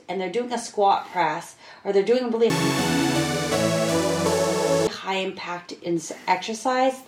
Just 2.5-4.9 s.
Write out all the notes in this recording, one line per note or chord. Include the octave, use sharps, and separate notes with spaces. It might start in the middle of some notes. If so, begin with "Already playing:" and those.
Already playing: F#2 C#3 E3 A5 C#6
E2 C#3 E3 F#5 A5
E2 D3 D5 F#5
A2 E3 C#5 E5
F#2 E3 B4 D5
F#2 E3 A4 C#5